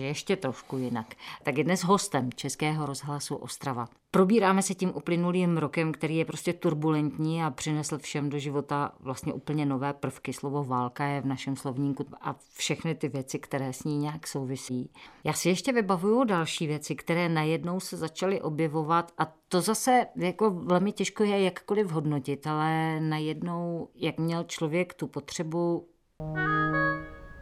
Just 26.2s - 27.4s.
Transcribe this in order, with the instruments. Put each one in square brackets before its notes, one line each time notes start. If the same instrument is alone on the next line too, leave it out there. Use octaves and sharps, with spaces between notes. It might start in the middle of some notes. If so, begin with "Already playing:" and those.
Already playing: [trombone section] D#3
[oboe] F#4
G#4
C#5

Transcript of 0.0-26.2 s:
ještě trošku jinak. Tak je dnes hostem Českého rozhlasu Ostrava. Probíráme se tím uplynulým rokem, který je prostě turbulentní a přinesl všem do života vlastně úplně nové prvky. Slovo válka je v našem slovníku a všechny ty věci, které s ní nějak souvisí. Já si ještě vybavuju další věci, které najednou se začaly objevovat a to zase jako velmi těžko je jakkoliv hodnotit, ale najednou, jak měl člověk tu potřebu